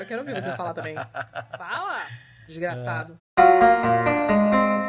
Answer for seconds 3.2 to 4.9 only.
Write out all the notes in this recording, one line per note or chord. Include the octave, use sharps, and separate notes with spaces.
F#3 F4
A#3
A#2
D4
G#3
C4